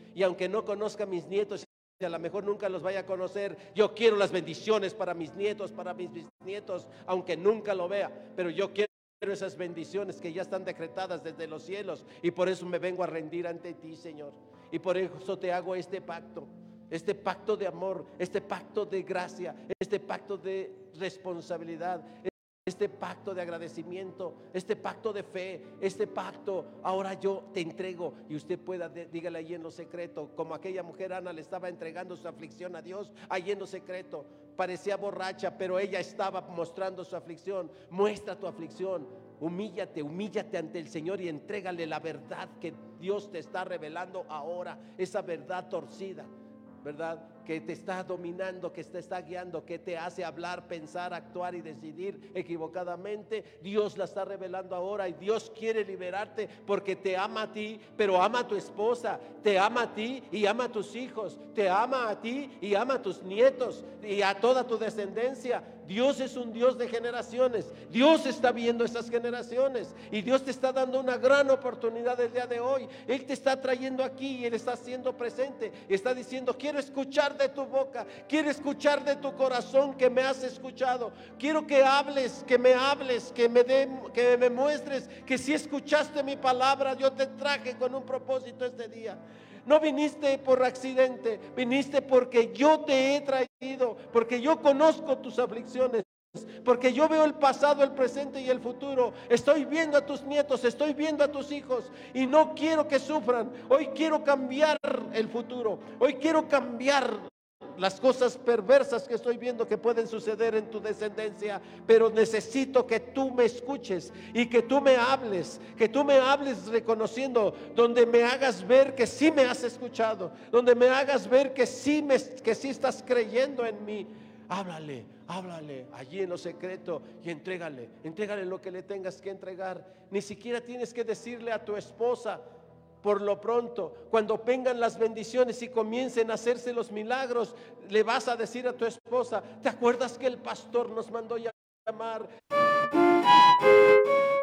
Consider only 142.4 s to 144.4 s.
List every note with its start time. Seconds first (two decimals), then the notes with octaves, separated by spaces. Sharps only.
142.52 D5
142.93 D4 F4
143.25 G#5 B5
143.61 G#4 C5
144.06 C#5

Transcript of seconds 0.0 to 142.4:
Y aunque no conozca a mis nietos a lo mejor nunca los vaya a conocer. Yo quiero las bendiciones para mis nietos, para mis bisnietos, aunque nunca lo vea, pero yo quiero esas bendiciones que ya están decretadas desde los cielos y por eso me vengo a rendir ante ti, Señor. Y por eso te hago este pacto, este pacto de amor, este pacto de gracia, este pacto de responsabilidad, este pacto de agradecimiento, este pacto de fe, este pacto, ahora yo te entrego y usted pueda, dígale ahí en lo secreto, como aquella mujer Ana le estaba entregando su aflicción a Dios, ahí en lo secreto, parecía borracha, pero ella estaba mostrando su aflicción, muestra tu aflicción, humíllate, humíllate ante el Señor y entrégale la verdad que Dios te está revelando ahora, esa verdad torcida. ¿verdad? Que te está dominando, que te está guiando, que te hace hablar, pensar, actuar y decidir equivocadamente. Dios la está revelando ahora y Dios quiere liberarte porque te ama a ti, pero ama a tu esposa, te ama a ti y ama a tus hijos, te ama a ti y ama a tus nietos y a toda tu descendencia. Dios es un Dios de generaciones. Dios está viendo esas generaciones y Dios te está dando una gran oportunidad el día de hoy. Él te está trayendo aquí y Él está siendo presente. Está diciendo, quiero escuchar de tu boca, quiero escuchar de tu corazón que me has escuchado. Quiero que hables, que me hables, que me, que me muestres que si escuchaste mi palabra, yo te traje con un propósito este día. No viniste por accidente, viniste porque yo te he traído, porque yo conozco tus aflicciones. Porque yo veo el pasado, el presente y el futuro. Estoy viendo a tus nietos, estoy viendo a tus hijos y no quiero que sufran. Hoy quiero cambiar el futuro. Hoy quiero cambiar las cosas perversas que estoy viendo que pueden suceder en tu descendencia, pero necesito que tú me escuches y que tú me hables, que tú me hables reconociendo, donde me hagas ver que sí me has escuchado, donde me hagas ver que sí, me, que sí estás creyendo en mí. Háblale, háblale allí en lo secreto y entrégale, entrégale lo que le tengas que entregar. Ni siquiera tienes que decirle a tu esposa, por lo pronto, cuando vengan las bendiciones y comiencen a hacerse los milagros, le vas a decir a tu esposa, ¿te acuerdas que el pastor nos mandó llamar?